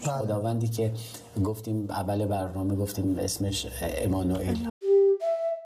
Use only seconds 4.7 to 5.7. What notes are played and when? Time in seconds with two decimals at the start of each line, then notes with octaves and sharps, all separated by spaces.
4.82 G4
5.21 E5